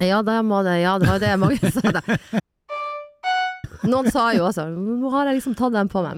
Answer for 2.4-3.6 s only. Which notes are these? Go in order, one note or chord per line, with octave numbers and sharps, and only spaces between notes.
D5
F#5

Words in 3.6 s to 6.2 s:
Noen sa jo også Nå har jeg liksom tatt dem på meg.